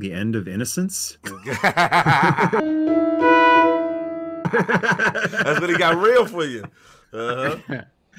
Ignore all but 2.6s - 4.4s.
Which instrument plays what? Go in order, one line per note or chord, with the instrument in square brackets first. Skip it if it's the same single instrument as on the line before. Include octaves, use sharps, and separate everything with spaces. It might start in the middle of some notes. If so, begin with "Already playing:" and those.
Already playing: [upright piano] D#4
E4
[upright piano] E4 [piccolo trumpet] B4
[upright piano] E4